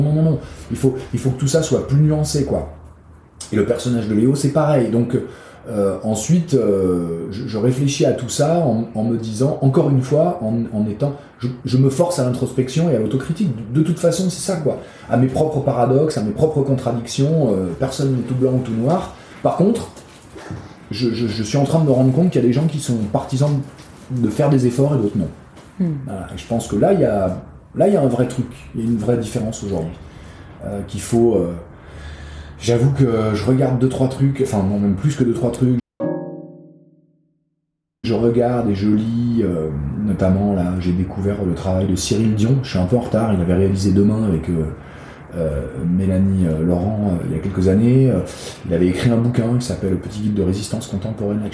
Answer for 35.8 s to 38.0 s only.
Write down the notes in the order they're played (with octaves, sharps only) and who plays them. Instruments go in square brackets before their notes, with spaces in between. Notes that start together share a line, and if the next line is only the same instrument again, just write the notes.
[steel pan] D#3 F3 C4 D4 D#4 C#5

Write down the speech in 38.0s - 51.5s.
Je regarde et je lis, euh, notamment là, j'ai découvert le travail de Cyril Dion. Je suis un peu en retard. Il avait réalisé Demain avec Mélanie Laurent il y a quelques années. il avait écrit un bouquin qui s'appelle Le Petit Guide de résistance contemporaine là, que